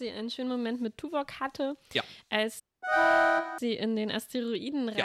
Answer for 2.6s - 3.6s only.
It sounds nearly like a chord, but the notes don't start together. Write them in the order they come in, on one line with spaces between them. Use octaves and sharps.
F#5 D#5 G5 E4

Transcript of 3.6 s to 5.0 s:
sie in den Asteroiden Ja.